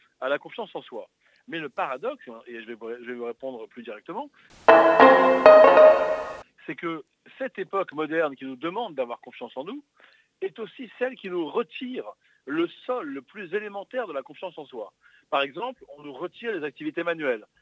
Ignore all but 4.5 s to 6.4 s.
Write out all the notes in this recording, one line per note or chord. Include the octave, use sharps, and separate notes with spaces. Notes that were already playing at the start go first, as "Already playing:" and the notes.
E3 E5
F#3 C4 C5
D#5
F3 C#5
D#5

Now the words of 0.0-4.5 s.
à la confiance en soi. Mais le paradoxe, et je vais, vous répondre plus directement,